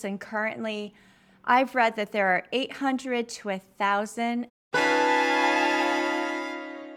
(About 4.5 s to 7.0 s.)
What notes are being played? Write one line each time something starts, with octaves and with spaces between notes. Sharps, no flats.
C#4 D#4 F4 B4 F5 G#5 A5 B5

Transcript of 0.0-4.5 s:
and currently, I've read that there are 800 to 1,000